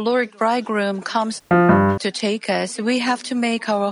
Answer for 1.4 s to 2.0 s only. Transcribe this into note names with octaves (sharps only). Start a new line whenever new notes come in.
F3
G2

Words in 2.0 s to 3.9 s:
to take us, we have to make our